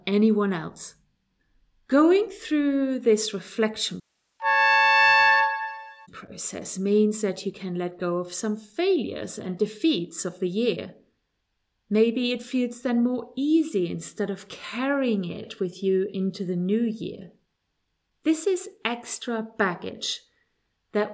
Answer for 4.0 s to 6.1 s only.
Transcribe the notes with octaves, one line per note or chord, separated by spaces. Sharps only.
C#5 A5